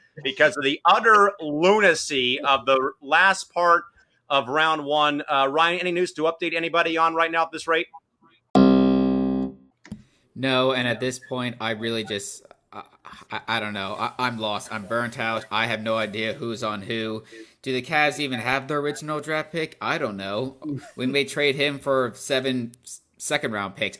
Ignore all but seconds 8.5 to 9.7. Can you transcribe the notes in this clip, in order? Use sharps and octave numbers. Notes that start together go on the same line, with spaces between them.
C2